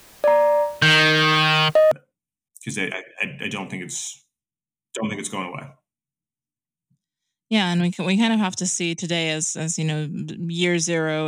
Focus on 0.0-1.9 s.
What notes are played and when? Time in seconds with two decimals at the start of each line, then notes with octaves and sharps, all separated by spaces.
0.24 D5 A#5
0.82 D#3 G6
1.75 D#5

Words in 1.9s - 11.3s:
it? Because I, I I don't think it's don't think it's going away. Yeah, and we can, we kind of have to see today as as you know year zero